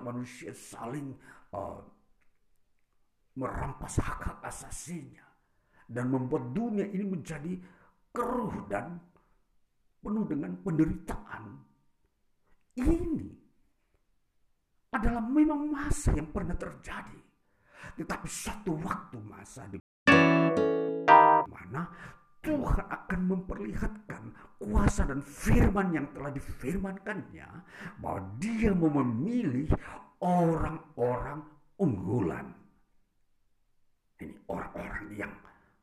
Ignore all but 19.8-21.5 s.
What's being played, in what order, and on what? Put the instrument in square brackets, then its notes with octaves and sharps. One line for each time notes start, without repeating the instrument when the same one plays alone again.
[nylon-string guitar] E3 C#4 [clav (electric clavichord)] F#4 C#5 D5 [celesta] A6 E7
[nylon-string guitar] C#4 [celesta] A4
[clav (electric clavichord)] D#3 G4 [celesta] F5 A#5 B5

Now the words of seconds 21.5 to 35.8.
mana Tuhan akan memperlihatkan kuasa dan firman yang telah difirmankannya bahwa dia mau memilih orang-orang unggulan. Ini orang-orang yang